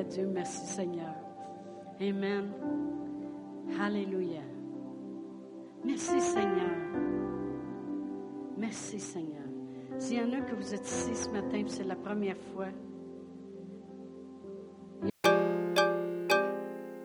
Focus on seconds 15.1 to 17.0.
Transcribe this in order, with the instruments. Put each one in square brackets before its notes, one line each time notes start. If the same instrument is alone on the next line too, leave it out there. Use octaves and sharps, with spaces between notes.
[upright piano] F3 G#3 [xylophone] G4 D5 G#5 D6 G6
[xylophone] G4 D5 G#5 D6 G6
[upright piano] G#3 C4 [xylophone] G4 D5 G#5 D6 G6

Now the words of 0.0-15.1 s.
Dieu. Merci, Seigneur. Amen. Alléluia. Merci, Seigneur. Merci, Seigneur. S'il y en a que vous êtes ici ce matin, c'est la première fois, il